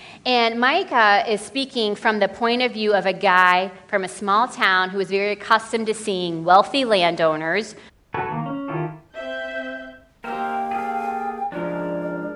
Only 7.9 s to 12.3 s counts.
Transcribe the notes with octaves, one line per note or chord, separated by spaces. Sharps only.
F#4 A4 B4 G#5
D#3 A#3
C#4
D#3 E4 F4 G4 A4
C4 E5 G6
A#3 G4 A#4 C5 E5 G5
G#4 A4 F5
G#2 F3 D4 G#4 A#4 D5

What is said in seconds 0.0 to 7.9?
And Micah is speaking from the point of view of a guy from a small town who was very accustomed to seeing wealthy landowners